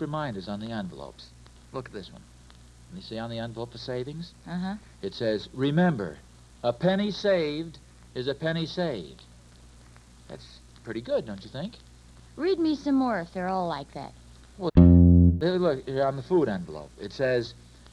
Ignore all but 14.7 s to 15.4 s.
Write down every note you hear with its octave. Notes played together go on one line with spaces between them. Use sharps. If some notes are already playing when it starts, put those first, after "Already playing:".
F2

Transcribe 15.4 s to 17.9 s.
here, look, here on the food envelope. It says,